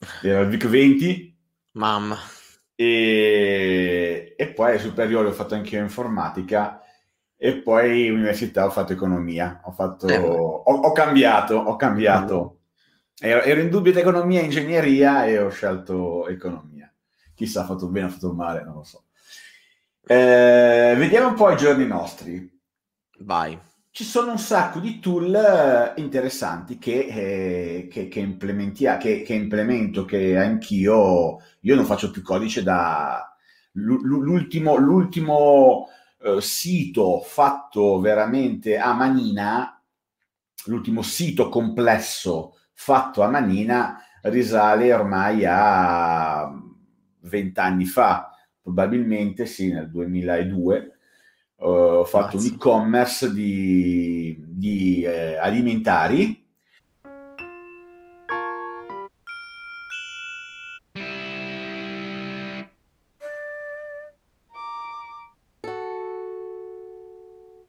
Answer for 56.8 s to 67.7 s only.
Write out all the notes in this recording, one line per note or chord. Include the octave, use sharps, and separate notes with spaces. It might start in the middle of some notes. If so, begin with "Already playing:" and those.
C#4
F4 E7
F4 A#4 A5 C#6 G#6
G3 B5
F6 D7
F#6 E7 F#7 G7
G3 E4
D5
A#5 D6
F#4 A4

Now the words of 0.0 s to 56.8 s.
era il VIC 20. Mamma. E, e poi alle superiori ho fatto anche informatica e poi università ho fatto economia. Ho, fatto, eh, ho, ho cambiato, ho cambiato. Ero, ero, in dubbio tra economia e ingegneria e ho scelto economia. Chissà, ha fatto bene o ha fatto male, non lo so. Eh, vediamo un po' i giorni nostri. Vai ci sono un sacco di tool eh, interessanti che, eh, che, che, implementia, che, che, implemento, che anch'io, io non faccio più codice da l'ultimo, l'ultimo eh, sito fatto veramente a manina, l'ultimo sito complesso fatto a manina risale ormai a vent'anni fa, probabilmente sì, nel 2002 ho fatto Mazza. un e-commerce di, di eh, alimentari